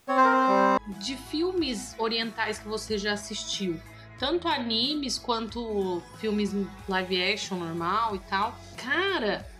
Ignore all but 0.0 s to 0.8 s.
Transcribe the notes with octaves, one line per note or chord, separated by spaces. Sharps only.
C4 C#5
C5
A#4
C5
G3